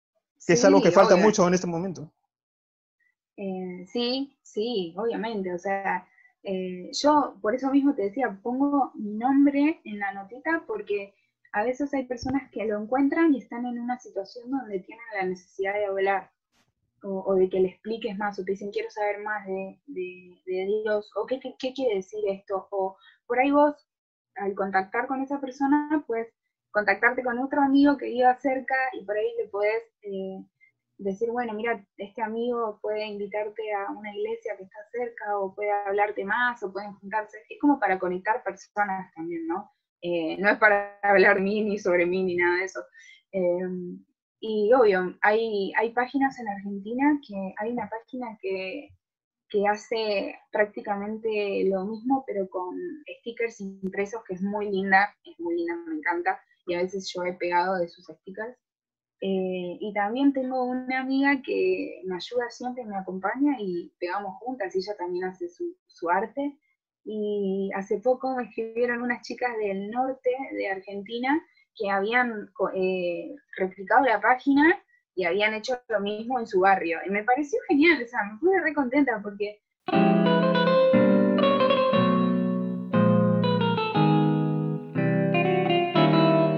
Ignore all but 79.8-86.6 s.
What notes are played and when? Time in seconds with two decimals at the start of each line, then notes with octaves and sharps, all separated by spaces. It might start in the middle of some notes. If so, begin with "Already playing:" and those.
79.88 F#4
79.92 F3 G#3 C#4 E4 G4
80.26 B4
80.43 C5
80.55 B4
80.67 C5
80.93 B2 G3 A#3 D4
81.38 D5
81.43 C#5
81.60 C5
81.70 C#5
81.77 C5
81.93 B2 F#3 A3 C#5
82.93 A#2 F3 G#3 C5
83.44 B4
83.61 A#4
83.77 A4
83.94 D#3 G#3 B3 G#4
84.95 C3 E3 G3
85.34 F4
85.45 F#4
85.66 F#4
85.70 F4
85.95 D#3 G3 A#3 C#4 E4
86.13 E4